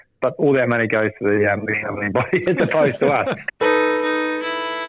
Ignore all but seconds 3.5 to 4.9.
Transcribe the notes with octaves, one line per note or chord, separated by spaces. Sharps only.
D#4 A4 B4
D#4
E4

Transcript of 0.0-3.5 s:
but all that money goes to the um, governing body as opposed to us.